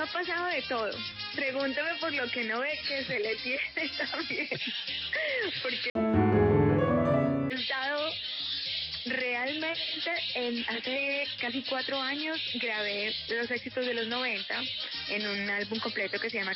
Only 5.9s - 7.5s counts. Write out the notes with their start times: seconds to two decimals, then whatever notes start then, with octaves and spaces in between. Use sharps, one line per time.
5.95 A3 E4
6.13 G#2 F#4
6.32 E2 G#4
6.50 D3 A4
6.69 E3 B4
6.78 C#5
6.88 B3 D5
6.97 E5
7.05 C#3 D5
7.14 E5
7.25 C#3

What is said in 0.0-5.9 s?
ha pasado de todo. Pregúntame por lo que no ve que se le tiene también. Porque